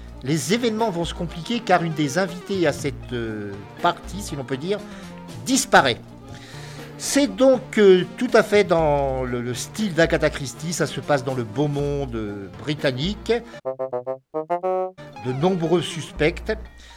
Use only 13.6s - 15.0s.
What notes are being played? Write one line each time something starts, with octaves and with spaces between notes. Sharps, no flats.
C3
C3
B2
C3
D#3
F3
F#3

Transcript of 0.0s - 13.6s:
Les événements vont se compliquer car une des invitées à cette partie, si l'on peut dire, disparaît. C'est donc euh, tout à fait dans le, style d'Agatha Christie, ça se passe dans le beau monde euh, britannique,